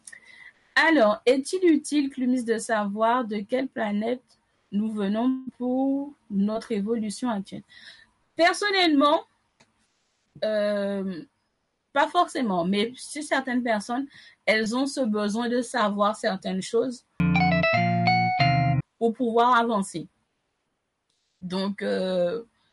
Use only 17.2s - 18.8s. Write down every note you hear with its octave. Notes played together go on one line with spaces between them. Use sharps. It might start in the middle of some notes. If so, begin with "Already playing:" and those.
Already playing: F2 D3 F3
G5
F#5
E5
E5
A#2 F3 F5
F#5
E2 C3 D#3 F5